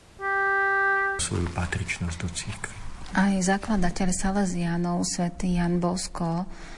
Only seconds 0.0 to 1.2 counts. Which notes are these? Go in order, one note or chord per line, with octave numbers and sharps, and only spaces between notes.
G4